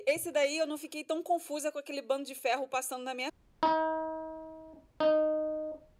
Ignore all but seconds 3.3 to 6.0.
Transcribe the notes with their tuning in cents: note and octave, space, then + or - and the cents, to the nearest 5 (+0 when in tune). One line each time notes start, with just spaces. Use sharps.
D#4 +35
D#4 -15